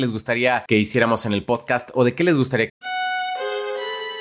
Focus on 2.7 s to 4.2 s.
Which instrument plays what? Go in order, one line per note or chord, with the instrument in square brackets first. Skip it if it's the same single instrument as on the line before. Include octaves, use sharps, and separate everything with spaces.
[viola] F#5
G#4 C5
A4 B5